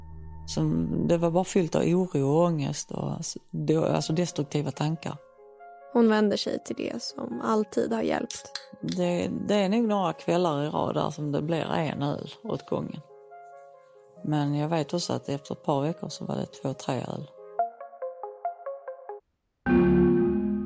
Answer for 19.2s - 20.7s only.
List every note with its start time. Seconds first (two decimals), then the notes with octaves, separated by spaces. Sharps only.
19.66 D2 F#3 A3 B3 F4
20.20 G#3